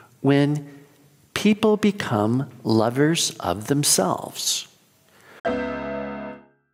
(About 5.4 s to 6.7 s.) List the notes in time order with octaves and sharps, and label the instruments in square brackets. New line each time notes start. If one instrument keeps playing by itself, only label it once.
[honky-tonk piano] C#2 C#3 B3 E5 G6